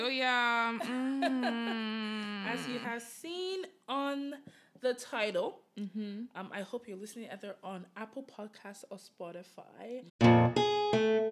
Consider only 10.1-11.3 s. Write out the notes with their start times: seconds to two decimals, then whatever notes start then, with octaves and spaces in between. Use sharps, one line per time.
10.21 F2 A#2
10.56 G#4
10.93 A3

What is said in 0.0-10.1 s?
Oh, yeah. Mm. As you have seen on the title, um, I hope you're listening either on Apple Podcasts or Spotify.